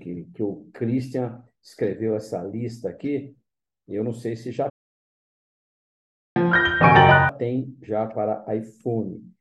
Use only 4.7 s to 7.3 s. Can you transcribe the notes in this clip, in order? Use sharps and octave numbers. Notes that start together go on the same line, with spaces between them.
F3
F6 G6 A#6
G7
E1 A1 D2 G#5 C#6 D7
F#2 C#3 G5 A#5 A6 F#7
D#5 A#5 B5 F#6